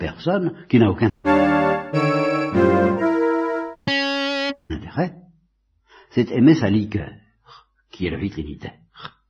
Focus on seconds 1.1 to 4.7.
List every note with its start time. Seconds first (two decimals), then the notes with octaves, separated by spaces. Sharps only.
1.24 D#2 G3 D4 C#5 F5 A5
1.92 D3 D#3 C#5 E6 D7
2.51 F#2 A2 G3 F4 C5
2.96 E4 A#4
3.88 C#4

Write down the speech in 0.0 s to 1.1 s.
personne qui n'a aucun